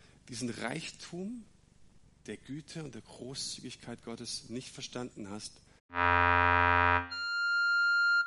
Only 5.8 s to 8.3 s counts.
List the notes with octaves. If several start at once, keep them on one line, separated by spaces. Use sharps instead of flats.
F2
F6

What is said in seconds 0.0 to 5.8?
diesen Reichtum der Güte und der Großzügigkeit Gottes nicht verstanden hast,